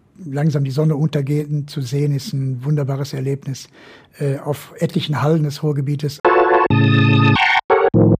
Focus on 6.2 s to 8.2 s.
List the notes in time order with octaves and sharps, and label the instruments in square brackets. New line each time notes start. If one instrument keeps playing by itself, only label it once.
[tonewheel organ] F4 F#4 A4 B4 C#5 A5
A2 C#3 A5 D#6
F#5 G5 A5 A#5 C6 C#6
G4 A4 A#4 C#5 F#5
A2 D#3 F3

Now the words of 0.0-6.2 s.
langsam die Sonne untergehen zu sehen, ist ein wunderbares Erlebnis äh, auf etlichen Hallen des Ruhrgebietes.